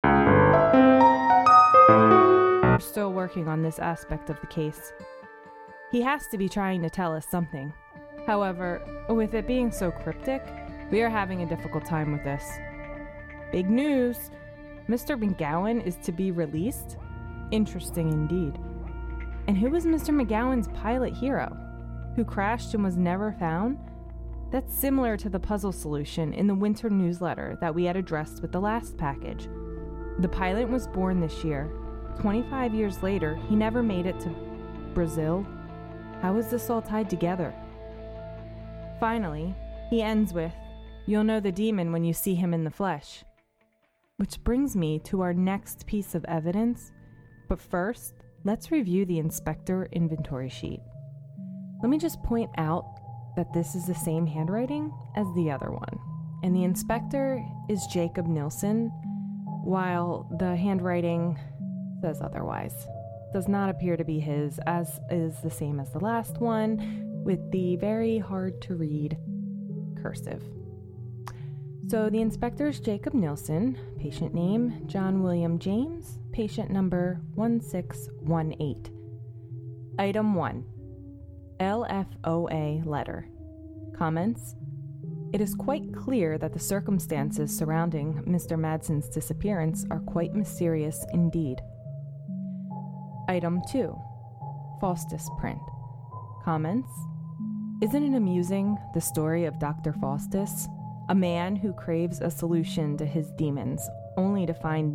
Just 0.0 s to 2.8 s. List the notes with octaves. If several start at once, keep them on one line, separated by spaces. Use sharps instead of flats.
C#2
G1
E5
C4
A#5
F#5
D#6
C5
A2
F#4
B1